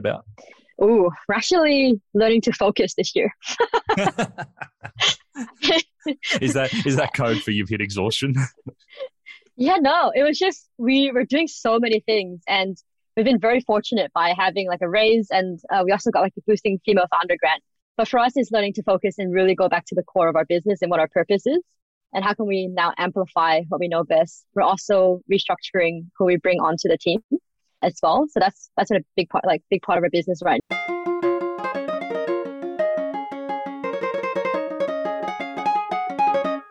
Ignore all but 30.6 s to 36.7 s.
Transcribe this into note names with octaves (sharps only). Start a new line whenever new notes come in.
G#4 F5
F4
F4
F4 C#5
F4
G#4
C5
C#4 C#5
D#5
C#4
F5
A#4 D#5
F4 C#5
C#4
F4
G#4 D#5
C#4
G#4
C#4 C#5
G#4
C#4
A#4 C5
C#5
A#4 C5
C#5
A#4
C5
A#4 C#5
C5
D#4 C#5
D#4
C#5
C#4 D#5
G#4
G#4
F#5
C#4 F5
G#4 F#5
G#5
G#4
G#4 F#5
C#4
G#5
G#4
C#5
C#4 D#5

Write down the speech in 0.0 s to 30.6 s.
about? Oh, we're actually learning to focus this year. is that is that code for you've hit exhaustion? Yeah, no, it was just we were doing so many things, and we've been very fortunate by having like a raise, and uh, we also got like a boosting female founder grant. But for us, it's learning to focus and really go back to the core of our business and what our purpose is, and how can we now amplify what we know best. We're also restructuring who we bring onto the team as well. So that's that's a big part, like big part of our business right